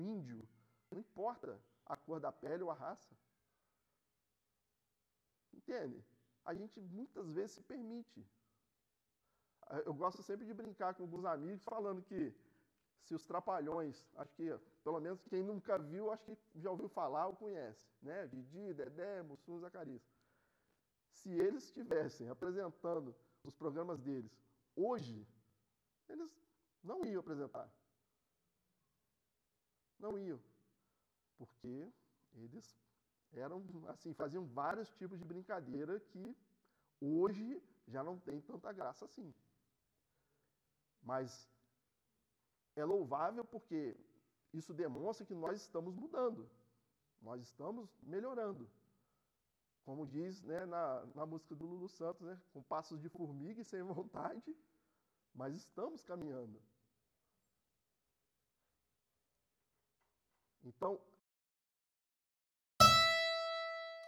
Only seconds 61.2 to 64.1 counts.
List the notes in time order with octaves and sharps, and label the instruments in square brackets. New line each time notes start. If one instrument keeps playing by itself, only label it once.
[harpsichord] E5